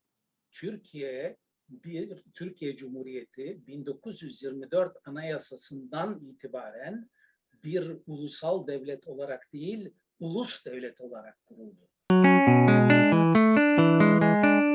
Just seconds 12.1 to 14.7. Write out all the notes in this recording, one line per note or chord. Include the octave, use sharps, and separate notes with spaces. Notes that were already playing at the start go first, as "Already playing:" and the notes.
Already playing: F#3
C#4
B2
G#3
D4
E3
A3
D4
E3
G#3
G#3
D4